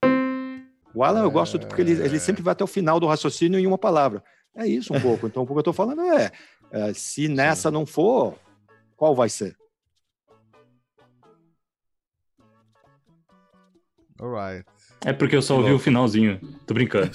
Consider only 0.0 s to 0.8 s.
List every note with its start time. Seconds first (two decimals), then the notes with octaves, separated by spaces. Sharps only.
0.03 C4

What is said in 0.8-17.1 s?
O Alan, eu gosto porque ele, ele sempre vai até o final do raciocínio em uma palavra. É isso um pouco. Então, o que eu estou falando é, é, se nessa não for, qual vai ser? Alright. É porque eu só ouvi o finalzinho. Tô brincando.